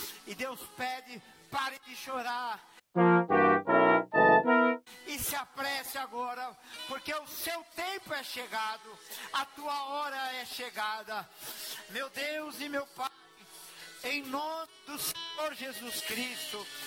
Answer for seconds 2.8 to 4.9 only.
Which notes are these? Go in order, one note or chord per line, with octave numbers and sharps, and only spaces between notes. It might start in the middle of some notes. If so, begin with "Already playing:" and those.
F3 A#3
G2 E3 A#3 F#4 G4
B1 C#4 E4 A#4
F#1 E3 A3 D#5 A5
B3 E4 A#4